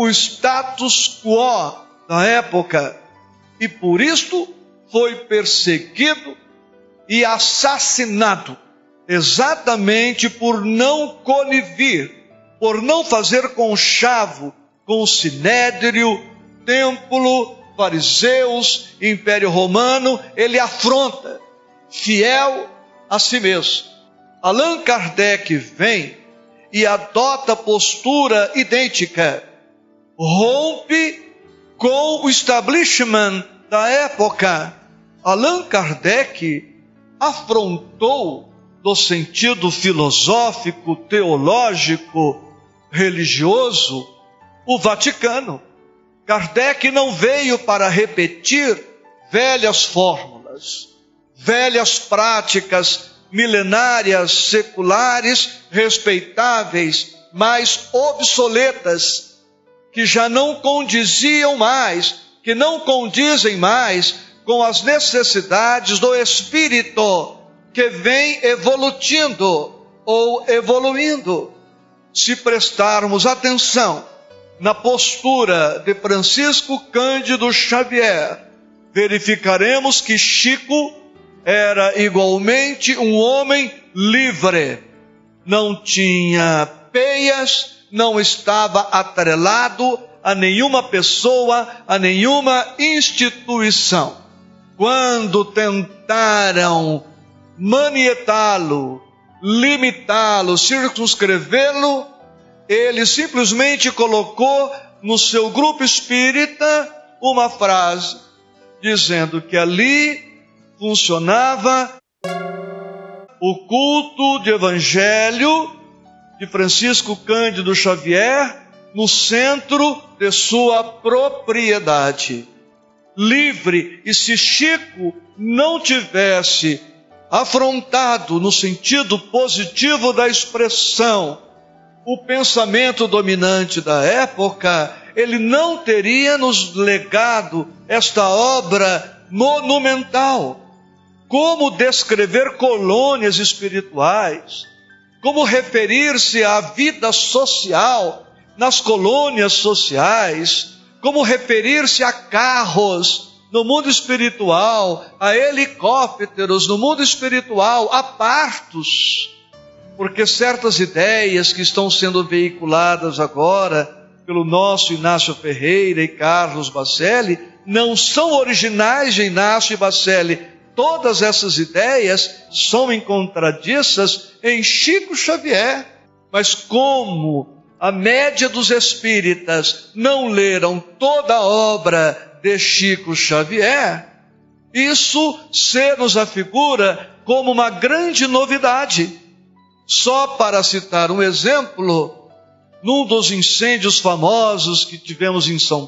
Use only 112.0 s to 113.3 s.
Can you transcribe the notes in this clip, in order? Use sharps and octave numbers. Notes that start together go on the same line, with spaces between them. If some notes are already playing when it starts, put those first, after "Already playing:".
F3 G3 F#4 G4 C#5 E5 F5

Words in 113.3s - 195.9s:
o culto de evangelho de Francisco Cândido Xavier no centro de sua propriedade. Livre, e se Chico não tivesse afrontado no sentido positivo da expressão o pensamento dominante da época, ele não teria nos legado esta obra monumental. Como descrever colônias espirituais, como referir-se à vida social nas colônias sociais, como referir-se a carros no mundo espiritual, a helicópteros no mundo espiritual, a partos, porque certas ideias que estão sendo veiculadas agora pelo nosso Inácio Ferreira e Carlos Bacelli não são originais de Inácio e Bacelli. Todas essas ideias são encontradiças em Chico Xavier. Mas como a média dos espíritas não leram toda a obra de Chico Xavier, isso se nos afigura como uma grande novidade. Só para citar um exemplo, num dos incêndios famosos que tivemos em São